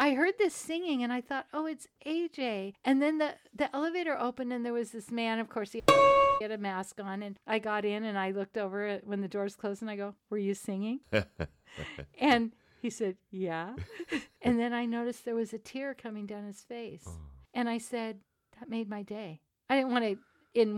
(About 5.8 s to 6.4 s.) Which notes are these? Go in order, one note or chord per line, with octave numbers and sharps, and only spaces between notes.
C#5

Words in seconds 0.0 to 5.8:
I heard this singing and I thought, oh, it's AJ. And then the, the elevator opened and there was this man. Of course, he